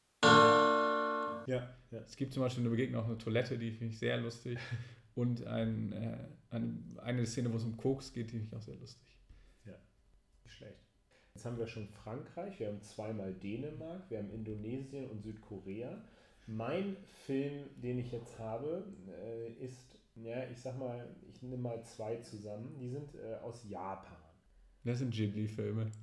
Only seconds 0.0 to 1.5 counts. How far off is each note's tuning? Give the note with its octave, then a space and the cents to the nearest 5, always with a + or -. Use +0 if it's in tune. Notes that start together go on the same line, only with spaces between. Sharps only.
A#3 -40 D4 +0 F4 +40